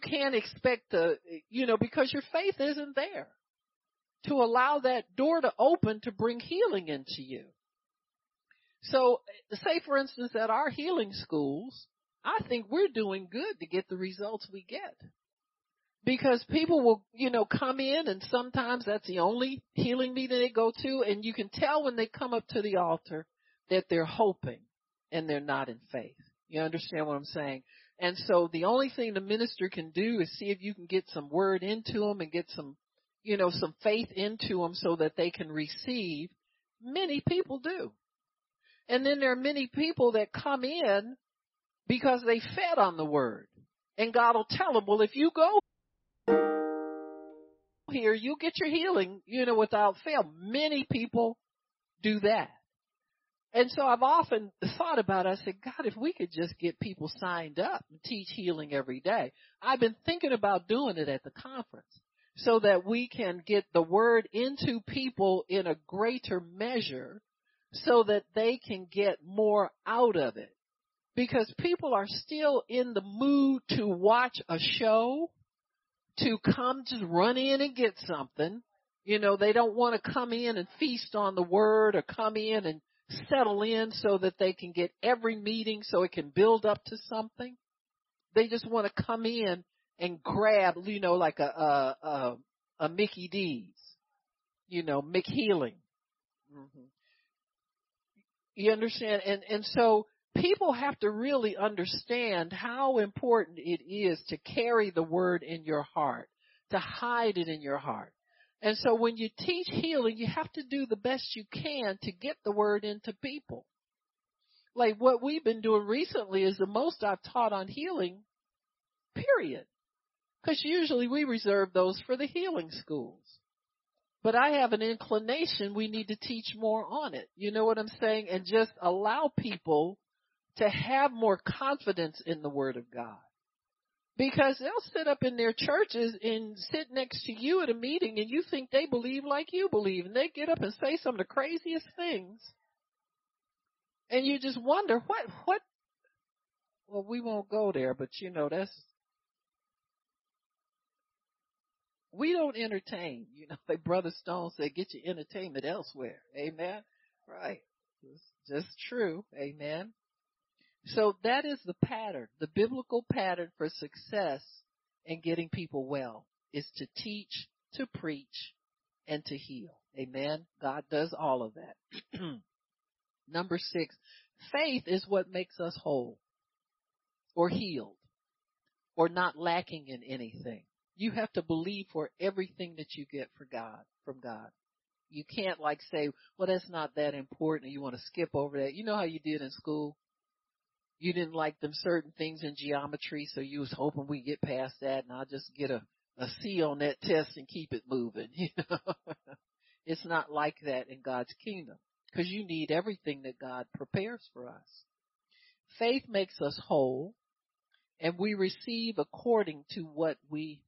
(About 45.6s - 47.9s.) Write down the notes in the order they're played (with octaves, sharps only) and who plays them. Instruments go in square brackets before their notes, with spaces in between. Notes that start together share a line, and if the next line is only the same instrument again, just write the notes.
[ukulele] D#4 G4 A#4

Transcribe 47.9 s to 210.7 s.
here, you get your healing, you know, without fail. Many people do that. And so I've often thought about it. I said, God, if we could just get people signed up and teach healing every day. I've been thinking about doing it at the conference so that we can get the word into people in a greater measure so that they can get more out of it. Because people are still in the mood to watch a show, to come just run in and get something. You know, they don't want to come in and feast on the word or come in and settle in so that they can get every meeting so it can build up to something. They just want to come in and grab, you know, like a, a, a, a Mickey D's, you know, Mick Healing. Mm-hmm. You understand? And, and so people have to really understand how important it is to carry the word in your heart, to hide it in your heart. And so when you teach healing, you have to do the best you can to get the word into people. Like what we've been doing recently is the most I've taught on healing, period. Cause usually we reserve those for the healing schools. But I have an inclination we need to teach more on it. You know what I'm saying? And just allow people to have more confidence in the word of God. Because they'll sit up in their churches and sit next to you at a meeting and you think they believe like you believe and they get up and say some of the craziest things. And you just wonder what, what, well we won't go there, but you know that's, we don't entertain, you know, like Brother Stone said, get your entertainment elsewhere. Amen. Right. It's just true. Amen. So that is the pattern. The biblical pattern for success in getting people well is to teach, to preach, and to heal. Amen. God does all of that. Number six, faith is what makes us whole or healed or not lacking in anything. You have to believe for everything that you get for God, from God. You can't like say, well, that's not that important. You want to skip over that. You know how you did in school? You didn't like them certain things in geometry, so you was hoping we get past that and I'll just get a, a C on that test and keep it moving, you know. it's not like that in God's kingdom because you need everything that God prepares for us. Faith makes us whole and we receive according to what we